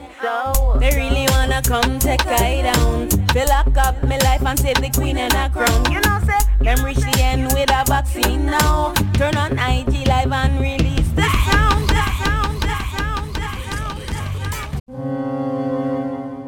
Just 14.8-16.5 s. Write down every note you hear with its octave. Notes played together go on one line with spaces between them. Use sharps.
C#3 C4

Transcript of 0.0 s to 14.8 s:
So they really wanna come take I down. Fill lock up my life and save the queen and her crown. You know, say them reach the end with a vaccine now. Turn on IG Live and release the sound. The sound, the sound, the